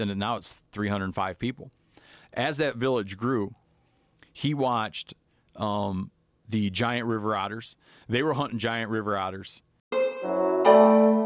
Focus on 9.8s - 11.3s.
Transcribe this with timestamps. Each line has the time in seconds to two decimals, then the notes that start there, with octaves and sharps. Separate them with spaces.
9.92 C5
10.23 F#2 F#3 E4
10.65 A3 D5 G5 B5